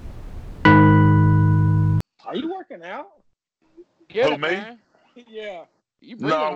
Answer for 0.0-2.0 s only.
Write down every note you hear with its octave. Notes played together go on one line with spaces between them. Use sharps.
G#2 D#3 B5 F#6